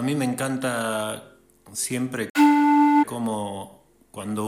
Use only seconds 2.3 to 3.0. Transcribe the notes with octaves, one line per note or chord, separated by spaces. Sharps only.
D4